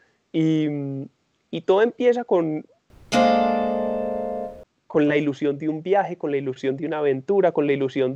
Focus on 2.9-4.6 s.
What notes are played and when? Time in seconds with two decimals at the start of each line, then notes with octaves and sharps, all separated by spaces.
3.12 G#3 A#3 D4 A4 C5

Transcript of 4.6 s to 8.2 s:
con la ilusión de un viaje, con la ilusión de una aventura, con la ilusión